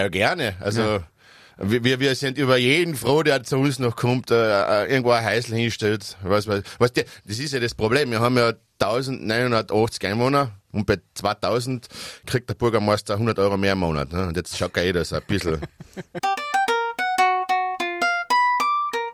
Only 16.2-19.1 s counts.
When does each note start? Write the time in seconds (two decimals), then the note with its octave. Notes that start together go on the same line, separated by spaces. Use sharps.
16.23 G4
16.37 D5
16.54 G5
16.68 A#4
16.99 F#5
17.18 F#4
17.49 F#4
17.80 F4
18.02 F5
18.30 B5
18.60 D6
18.93 A#4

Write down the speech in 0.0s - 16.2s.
Ja, gerne. Also ja. Wir, wir sind über jeden froh, der zu uns noch kommt, äh, äh irgendwo ein Häusl hinstellt. Was, was, was der, das ist ja das Problem. Wir haben ja 1980 Einwohner und bei 2000 kriegt der Bürgermeister 100 Euro mehr im Monat. Ne? Und jetzt schaut ja jeder so ein bisschen.